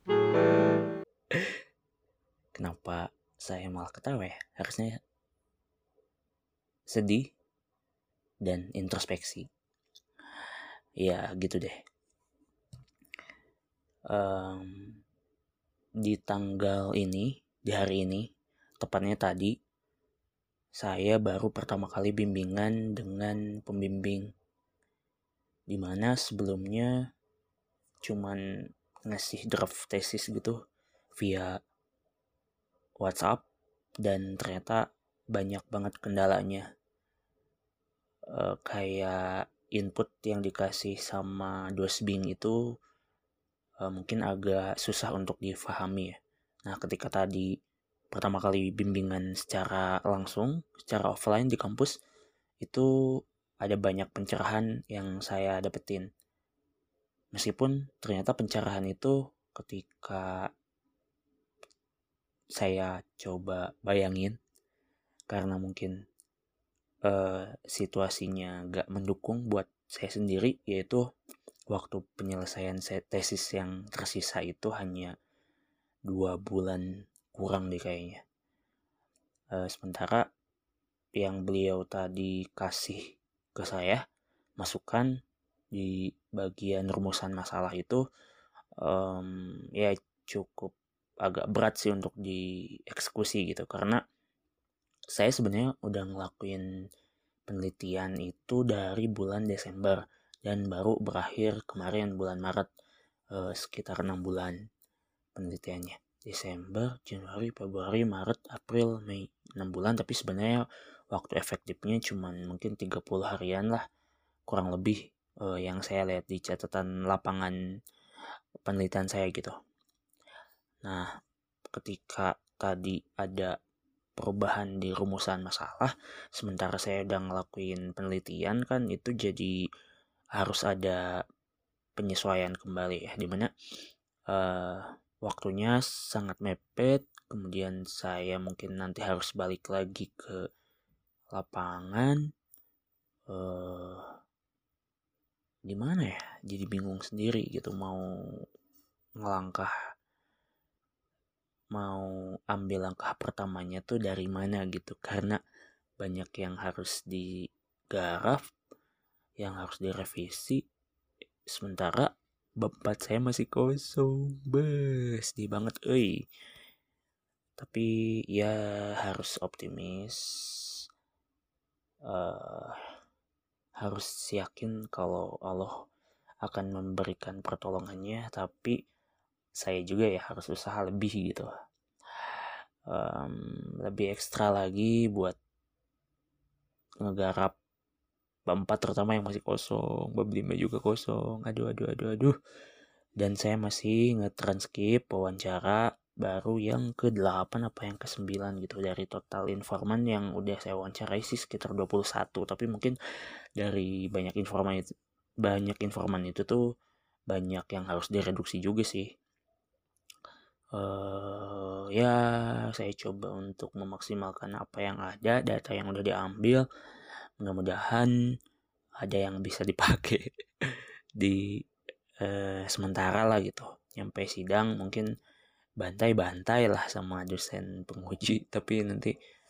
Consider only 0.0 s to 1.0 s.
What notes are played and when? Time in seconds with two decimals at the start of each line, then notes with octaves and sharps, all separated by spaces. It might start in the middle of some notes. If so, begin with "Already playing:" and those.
0.08 A2 F#3 G#4
0.34 A2 E3 G3 G#3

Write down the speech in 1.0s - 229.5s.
kenapa saya malah ketawa ya? Harusnya sedih dan introspeksi. Ya gitu deh. Um, di tanggal ini di hari ini tepatnya tadi saya baru pertama kali bimbingan dengan pembimbing. Di mana sebelumnya cuman ngasih draft tesis gitu via WhatsApp dan ternyata banyak banget kendalanya uh, kayak input yang dikasih sama dosbing itu uh, mungkin agak susah untuk difahami ya. Nah ketika tadi pertama kali bimbingan secara langsung, secara offline di kampus itu ada banyak pencerahan yang saya dapetin. Meskipun ternyata pencerahan itu ketika saya coba bayangin karena mungkin uh, situasinya gak mendukung buat saya sendiri yaitu waktu penyelesaian tesis yang tersisa itu hanya dua bulan kurang deh kayaknya. Uh, sementara yang beliau tadi kasih ke saya masukan di bagian rumusan masalah itu um, ya cukup agak berat sih untuk dieksekusi gitu. Karena saya sebenarnya udah ngelakuin penelitian itu dari bulan Desember dan baru berakhir kemarin bulan Maret. Eh, sekitar enam bulan penelitiannya. Desember, Januari, Februari, Maret, April, Mei. 6 bulan tapi sebenarnya waktu efektifnya cuma mungkin 30 harian lah kurang lebih eh, yang saya lihat di catatan lapangan penelitian saya gitu Nah, ketika tadi ada perubahan di rumusan masalah, sementara saya udah ngelakuin penelitian kan itu jadi harus ada penyesuaian kembali ya, di mana uh, waktunya sangat mepet, kemudian saya mungkin nanti harus balik lagi ke lapangan, uh, gimana ya, jadi bingung sendiri gitu mau ngelangkah mau ambil langkah pertamanya tuh dari mana gitu. Karena banyak yang harus digarap yang harus direvisi. Sementara bab saya masih kosong. Bes di banget euy. Tapi ya harus optimis. Uh, harus yakin kalau Allah akan memberikan pertolongannya. Tapi saya juga ya harus usaha lebih gitu. Um, lebih ekstra lagi buat ngegarap bab 4 terutama yang masih kosong bab 5 juga kosong. Aduh aduh aduh aduh. Dan saya masih nge-transkrip wawancara baru yang ke-8 apa yang ke-9 gitu dari total informan yang udah saya wawancarai sih sekitar 21 tapi mungkin dari banyak informan itu banyak informan itu tuh banyak yang harus direduksi juga sih uh, ya saya coba untuk memaksimalkan apa yang ada data yang udah diambil. Mudah-mudahan ada yang bisa dipakai di uh, sementara lah gitu. Nyampe sidang mungkin bantai-bantai lah sama dosen penguji tapi nanti